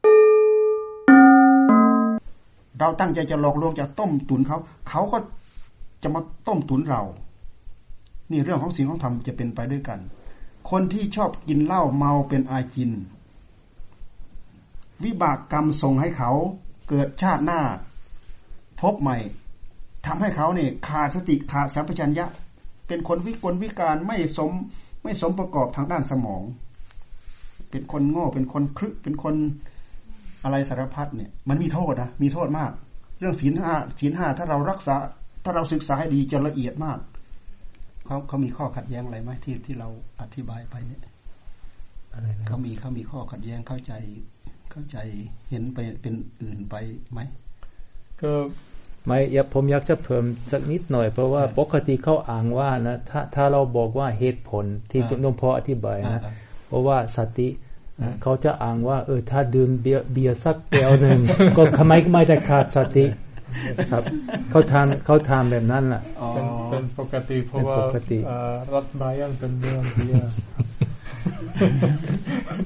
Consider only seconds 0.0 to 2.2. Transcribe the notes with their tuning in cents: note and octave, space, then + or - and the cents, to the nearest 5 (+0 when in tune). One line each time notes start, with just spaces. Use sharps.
A4 -40
C#4 -45
A3 +45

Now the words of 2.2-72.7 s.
เราตั้งใจจะหลอกลวงจะต้มตุนเขาเขาก็จะมาต้มตุนเรานี่เรื่องของสิ่งของธรรมจะเป็นไปด้วยกันคนที่ชอบกินเหล้าเมาเป็นอาจินวิบากกรรมส่งให้เขาเกิดชาติหน้าพบใหม่ทำให้เขาเนี่ยขาดสติขาดสัมปชัญญะเป็นคนวิกลวิการไม่สมไม่สมประกอบทางด้านสมองเป็นคนโง่เป็นคนครึกเป็นคนอะไรสารพัดเนี่ย มันมีโทษนะมีโทษมากเรื่องศีลห้าศีลห้าถ้าเรารักษาถ้าเราศึกษาให้ดีจะละเอียดมากเขาเขามีข้อขัดแย้งอะไรไหมที่ที่เราอธิบายไปเนี่ยอะไรนะเขามีเขามีข้อขัดแย้งเข้าใจเข้าใจเห็นไปเป็นอื่นไปไหมก็ไม่อยากผมอยากจะเพิ่มสักนิดหน่อย เพราะว่าปกติเขาอ้างว่านะถ้าถ้าเราบอกว่าเหตุผลที่อ่าหลวงพ่ออธิบายนะอ่าเพราะว่าสติอ่าเขาจะอ้างว่าเออถ้าดื่มเบียร์เบียร์สักแก้วหนึ่งก็ทำไมไม่ได้ขาดสติครับเขาทำเขาทำแบบนั้นล่ะอ๋อเป็นเป็นปกติเพราะว่าเป็นปกติเอ่อรัฐบายันเป็นเรื่องเดียว